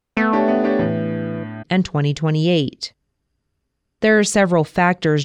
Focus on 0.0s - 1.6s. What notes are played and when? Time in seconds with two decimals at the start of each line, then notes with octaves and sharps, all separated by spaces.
0.17 A3 B3
0.33 D4 G4 C#5
0.48 B3
0.64 D4 G4 C#5
0.79 A2 E3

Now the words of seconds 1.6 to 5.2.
and 2028. There are several factors